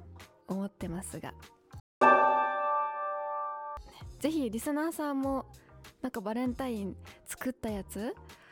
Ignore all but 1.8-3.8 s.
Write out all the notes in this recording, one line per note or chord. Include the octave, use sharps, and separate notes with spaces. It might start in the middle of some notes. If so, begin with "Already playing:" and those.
D5 G5 A5 D6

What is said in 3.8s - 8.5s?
ぜひリスナーさんもなんかバレンタイン作ったやつ？